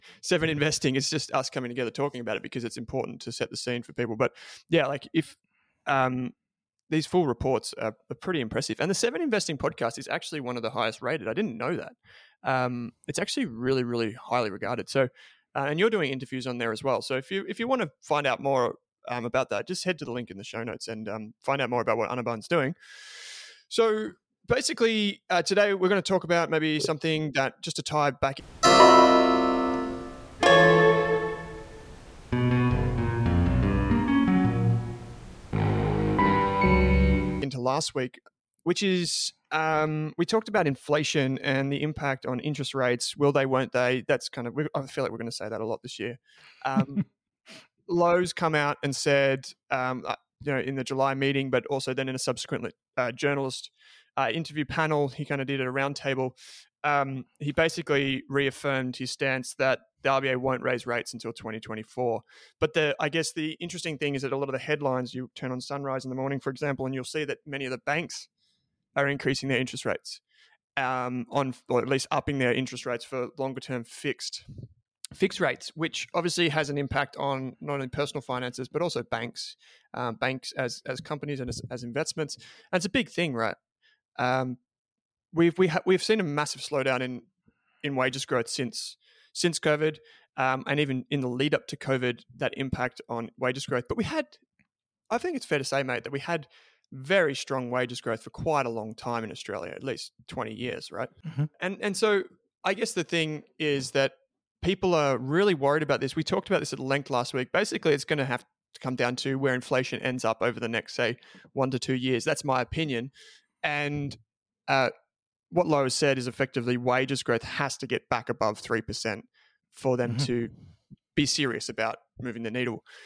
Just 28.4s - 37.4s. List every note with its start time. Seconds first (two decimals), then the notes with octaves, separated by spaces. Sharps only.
28.63 C2 F4 E5
28.80 F#4 D#5 B5
30.43 E3 F4 A4 C#5
32.32 B2
32.51 B2
32.71 F#1
32.98 A#2
33.26 F2
33.46 B1
33.63 G2
33.91 A#3
34.08 C#4
34.28 F#3
34.45 A#2
35.53 G#1
36.19 G2 B5
36.61 C#2 F#3 C#7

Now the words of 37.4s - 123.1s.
into last week, which is um, we talked about inflation and the impact on interest rates. Will they? Won't they? That's kind of. I feel like we're going to say that a lot this year. Um, Lowe's come out and said, um, uh, you know, in the July meeting, but also then in a subsequent uh, journalist uh, interview panel, he kind of did a roundtable. Um, he basically reaffirmed his stance that the RBA won't raise rates until 2024. But the, I guess the interesting thing is that a lot of the headlines, you turn on Sunrise in the morning, for example, and you'll see that many of the banks are increasing their interest rates, um, on or at least upping their interest rates for longer term fixed fixed rates, which obviously has an impact on not only personal finances but also banks, um, banks as as companies and as, as investments. And it's a big thing, right? Um, we've we ha- we've seen a massive slowdown in in wages growth since since COVID, um, and even in the lead up to COVID, that impact on wages growth. But we had, I think it's fair to say, mate, that we had very strong wages growth for quite a long time in Australia, at least twenty years, right? Mm-hmm. And and so I guess the thing is that people are really worried about this. We talked about this at length last week. Basically, it's going to have to come down to where inflation ends up over the next, say, one to two years. That's my opinion. And uh, what Lowe said is effectively wages growth has to get back above 3% for them mm-hmm. to be serious about moving the needle.